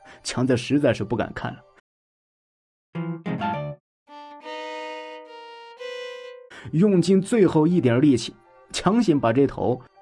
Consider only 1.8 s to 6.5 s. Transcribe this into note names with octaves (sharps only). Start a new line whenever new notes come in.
E3 F3
C3 D#3 F3 G#3
F#2 A2 G#3 F5 A5
D2 D5
D4
D#4 B4
A#4
B4 C5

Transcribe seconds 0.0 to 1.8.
强子实在是不敢看了，